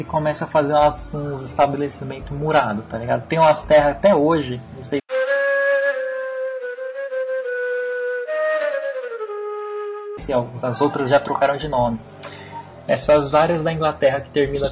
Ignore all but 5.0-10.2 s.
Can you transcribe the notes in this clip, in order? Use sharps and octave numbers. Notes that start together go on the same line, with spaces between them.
C5
C#5
C5
B4
C5
C#5
C5
C5
B4
D#5
D5
C#5
C#5
C5
B4
A#4
A4
G#4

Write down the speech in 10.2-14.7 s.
se algumas- as outras já trocaram de nome. Essas áreas da Inglaterra que termina